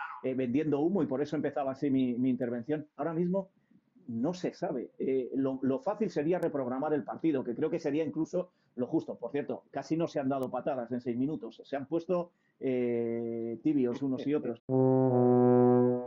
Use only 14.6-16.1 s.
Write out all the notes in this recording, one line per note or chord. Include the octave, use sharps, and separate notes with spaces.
C3
B2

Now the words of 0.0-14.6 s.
eh, vendiendo humo, y por eso empezaba así mi, intervención. Ahora mismo no se sabe. Eh, lo, fácil sería reprogramar el partido, que creo que sería incluso lo justo. Por cierto, casi no se han dado patadas en seis minutos, se han puesto eh, tibios unos y otros.